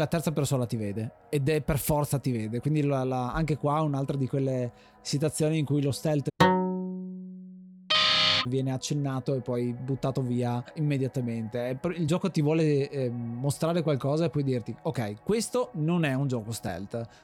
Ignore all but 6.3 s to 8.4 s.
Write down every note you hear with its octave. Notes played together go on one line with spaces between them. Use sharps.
F#3
C4 D#5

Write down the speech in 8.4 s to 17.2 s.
viene accennato e poi buttato via immediatamente. Il gioco ti vuole eh, mostrare qualcosa e poi dirti ok questo non è un gioco stealth